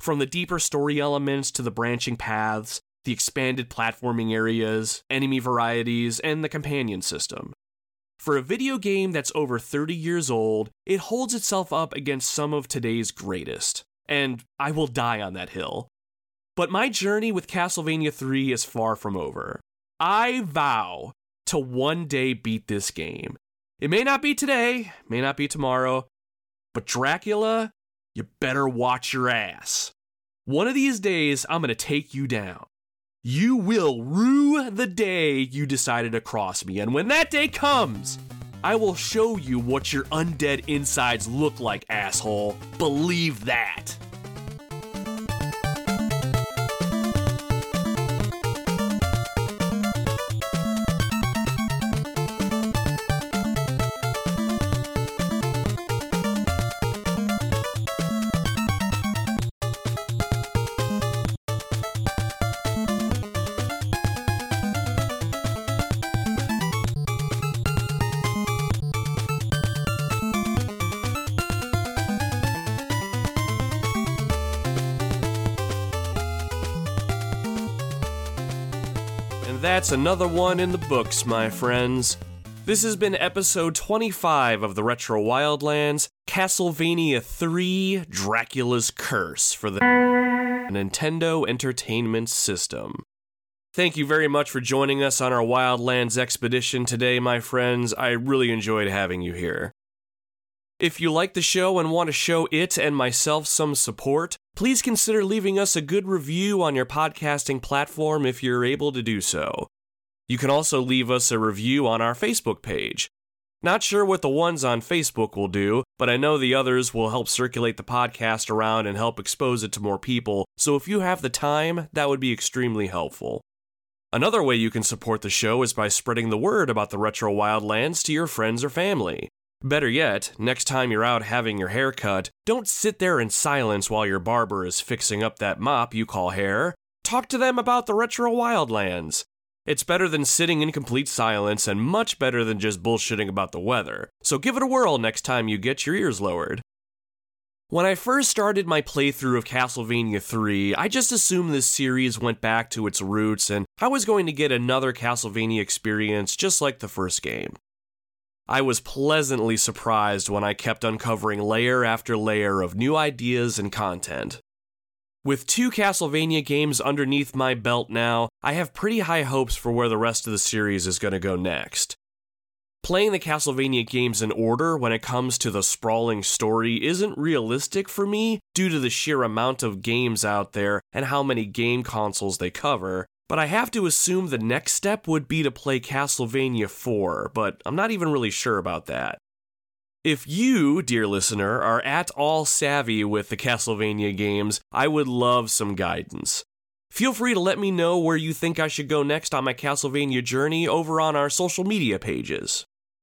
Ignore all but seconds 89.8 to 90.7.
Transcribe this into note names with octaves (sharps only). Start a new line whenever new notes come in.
B3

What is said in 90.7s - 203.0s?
Nintendo Entertainment System. Thank you very much for joining us on our Wildlands expedition today, my friends. I really enjoyed having you here. If you like the show and want to show it and myself some support, please consider leaving us a good review on your podcasting platform if you're able to do so. You can also leave us a review on our Facebook page. Not sure what the ones on Facebook will do, but I know the others will help circulate the podcast around and help expose it to more people, so if you have the time, that would be extremely helpful. Another way you can support the show is by spreading the word about the Retro Wildlands to your friends or family. Better yet, next time you're out having your hair cut, don't sit there in silence while your barber is fixing up that mop you call hair. Talk to them about the Retro Wildlands. It's better than sitting in complete silence and much better than just bullshitting about the weather. So give it a whirl next time you get your ears lowered. When I first started my playthrough of Castlevania 3, I just assumed this series went back to its roots and I was going to get another Castlevania experience just like the first game. I was pleasantly surprised when I kept uncovering layer after layer of new ideas and content. With two Castlevania games underneath my belt now, I have pretty high hopes for where the rest of the series is going to go next. Playing the Castlevania games in order when it comes to the sprawling story isn't realistic for me due to the sheer amount of games out there and how many game consoles they cover, but I have to assume the next step would be to play Castlevania 4, but I'm not even really sure about that. If you, dear listener, are at all savvy with the Castlevania games, I would love some guidance. Feel free to let me know where you think I should go next on my Castlevania journey over on our social media pages.